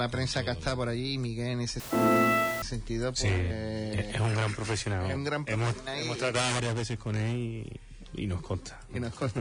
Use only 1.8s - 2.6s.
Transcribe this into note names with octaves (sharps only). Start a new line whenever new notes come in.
A#2 A3 C4 E5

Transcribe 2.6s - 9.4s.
sentido pues, es un gran profesional. es un gran profesional hemos, tratado varias veces con él y, nos consta. y nos consta.